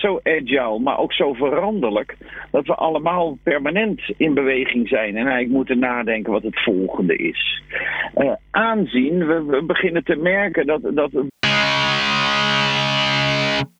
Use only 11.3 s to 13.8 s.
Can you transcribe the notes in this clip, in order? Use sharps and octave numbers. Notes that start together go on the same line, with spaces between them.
C#3 G#3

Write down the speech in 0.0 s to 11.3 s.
zo agile, maar ook zo veranderlijk, dat we allemaal permanent in beweging zijn en eigenlijk moeten nadenken wat het volgende is. Uh, aanzien, we, beginnen te merken dat, dat